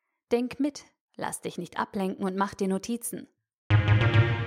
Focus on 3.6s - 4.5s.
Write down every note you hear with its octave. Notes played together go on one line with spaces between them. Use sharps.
G#2
G#2
A#2
A#2